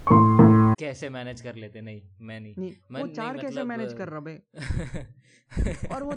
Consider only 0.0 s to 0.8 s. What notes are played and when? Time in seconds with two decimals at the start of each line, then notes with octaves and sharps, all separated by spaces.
0.07 C#6
0.10 A2 C6
0.39 A2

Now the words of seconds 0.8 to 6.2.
कैसे मैनेज कर लेते? नहीं मैं नहीं। नहीं मैं वो चार नहीं, कैसे मतलब, मैनेज कर रहा और वो